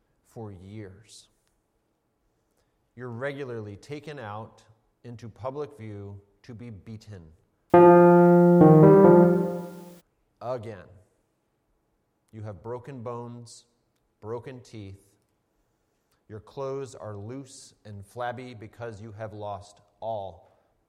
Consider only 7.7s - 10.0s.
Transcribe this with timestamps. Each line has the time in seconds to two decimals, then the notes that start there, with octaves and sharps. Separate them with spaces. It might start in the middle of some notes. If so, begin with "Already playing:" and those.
7.74 F3
8.61 D#3
8.83 G3
9.04 F3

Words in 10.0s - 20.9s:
again. You have broken bones, broken teeth. Your clothes are loose and flabby because you have lost all